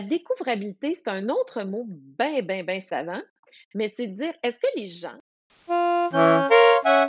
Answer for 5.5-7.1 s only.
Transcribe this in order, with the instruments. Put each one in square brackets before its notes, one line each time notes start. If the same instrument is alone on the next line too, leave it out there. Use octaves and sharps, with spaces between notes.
[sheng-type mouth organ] F4
[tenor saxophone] E3 [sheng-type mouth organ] C#4 G6
[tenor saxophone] A#4 [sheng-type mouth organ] C#5 F5 C6
[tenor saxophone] C#4 [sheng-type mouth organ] E5 F#5 G#5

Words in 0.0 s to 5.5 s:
découvrabilité, c'est un autre mot bien, bien, bien savant, mais c'est de dire, est-ce que les gens,